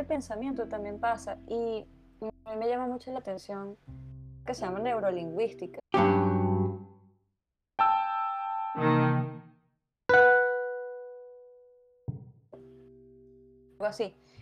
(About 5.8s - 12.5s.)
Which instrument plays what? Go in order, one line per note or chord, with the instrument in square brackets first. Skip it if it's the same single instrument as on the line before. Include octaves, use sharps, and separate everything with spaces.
[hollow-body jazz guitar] G2 F#3 C#4 G4
[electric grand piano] G5 A5 E6
[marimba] C3 E3 A#3 [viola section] D#3
[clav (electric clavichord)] B4 F#5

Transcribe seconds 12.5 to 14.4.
algo así.